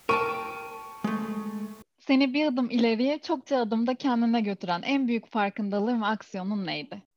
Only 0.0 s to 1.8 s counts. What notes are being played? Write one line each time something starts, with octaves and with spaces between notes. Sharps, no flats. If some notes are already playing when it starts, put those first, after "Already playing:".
A#4 G5 A5 C#6 D#7
G#3 A3